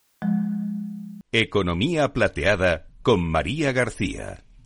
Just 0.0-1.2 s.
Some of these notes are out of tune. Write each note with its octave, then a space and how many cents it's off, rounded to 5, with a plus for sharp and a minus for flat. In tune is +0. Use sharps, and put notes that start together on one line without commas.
F3 +15 G#3 +0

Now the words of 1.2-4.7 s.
Economía plateada con María García.